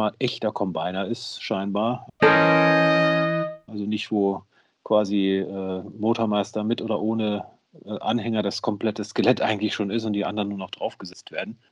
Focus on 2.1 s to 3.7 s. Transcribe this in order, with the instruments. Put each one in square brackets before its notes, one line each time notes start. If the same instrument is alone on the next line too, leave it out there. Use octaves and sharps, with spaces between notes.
[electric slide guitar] E3 [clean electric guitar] C#4 A#4 C5 [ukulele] A4 [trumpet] D#5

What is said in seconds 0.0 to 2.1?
mal, echter Combiner ist, scheinbar.